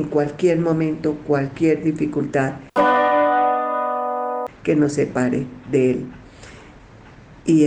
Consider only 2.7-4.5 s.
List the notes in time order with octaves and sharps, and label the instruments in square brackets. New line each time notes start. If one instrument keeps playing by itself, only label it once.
[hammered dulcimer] B3 D4 D5 D#5